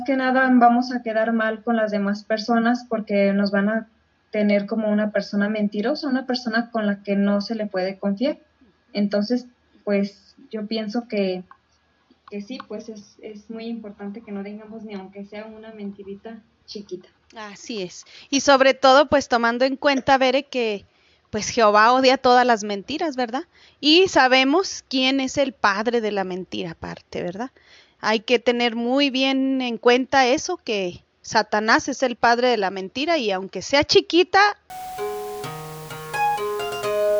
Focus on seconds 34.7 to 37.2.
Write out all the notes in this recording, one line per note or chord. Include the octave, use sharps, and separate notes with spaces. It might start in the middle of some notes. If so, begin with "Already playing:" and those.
Already playing: F#5
G#3
D#3
D#3
G#5
G#3
F5
F5
G#3 D#5